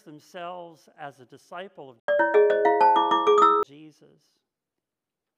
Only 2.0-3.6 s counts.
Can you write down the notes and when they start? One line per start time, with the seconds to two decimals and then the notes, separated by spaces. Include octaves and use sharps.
2.08 D5
2.19 E4 C#5
2.34 G#4 D#5
2.50 C5 D#5
2.65 E4 F5
2.81 C5 A5
2.96 E4 D6
3.11 E4 D6
3.27 G#4 D6
3.38 D#6
3.42 E4 E6